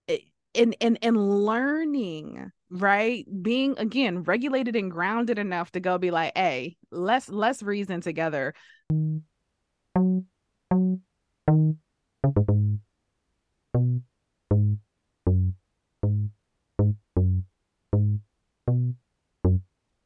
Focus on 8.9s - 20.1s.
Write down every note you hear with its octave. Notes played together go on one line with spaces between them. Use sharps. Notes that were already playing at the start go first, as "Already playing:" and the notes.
Already playing: D#3
F#3
F#3
D#3
C#3
G#2
G#2
B2
G#2
F#2
G#2
G#2
F#2
G#2
B2
F#2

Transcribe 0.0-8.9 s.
In in in learning, right? Being again regulated and grounded enough to go be like, hey, let's let's reason together